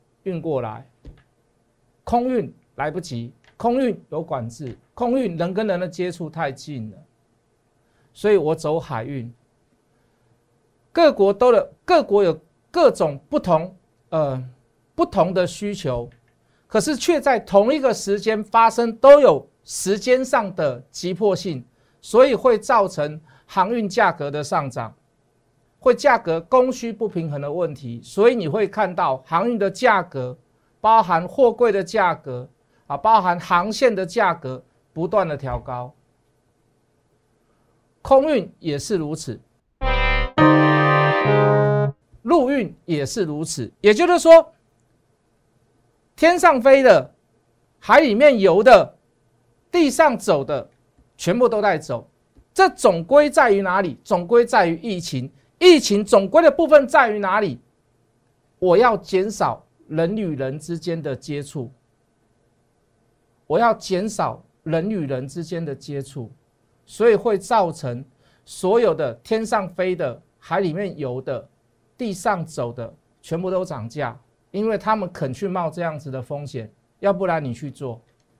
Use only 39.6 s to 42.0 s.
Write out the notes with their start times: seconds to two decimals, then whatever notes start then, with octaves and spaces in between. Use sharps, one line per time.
39.82 D1 G3 B3 C4
40.38 G2 D3 D#4 F4 G4 C5 D5
41.25 C#3 G#3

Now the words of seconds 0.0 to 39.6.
运过来，空运来不及，空运有管制，空运人跟人的接触太近了，所以我走海运，各国都有各国有。各种不同，呃，不同的需求，可是却在同一个时间发生，都有时间上的急迫性，所以会造成航运价格的上涨，会价格供需不平衡的问题。所以你会看到航运的价格，包含货柜的价格啊，包含航线的价格不断的调高，空运也是如此，